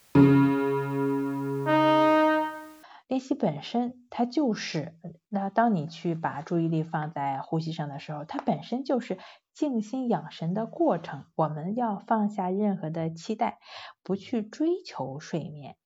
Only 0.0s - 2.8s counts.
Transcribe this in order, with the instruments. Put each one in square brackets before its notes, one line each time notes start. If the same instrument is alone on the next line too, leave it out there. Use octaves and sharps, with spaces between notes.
[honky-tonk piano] C#3
[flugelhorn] D#4